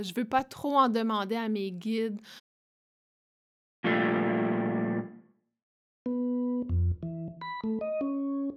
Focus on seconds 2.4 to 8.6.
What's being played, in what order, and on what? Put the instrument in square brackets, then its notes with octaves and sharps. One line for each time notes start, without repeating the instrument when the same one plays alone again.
[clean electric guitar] A#2 F3 G3 A3
[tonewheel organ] B3
F2
E3
B5
A3
D#5
C#4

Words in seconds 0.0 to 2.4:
je veux pas trop en demander à mes guides,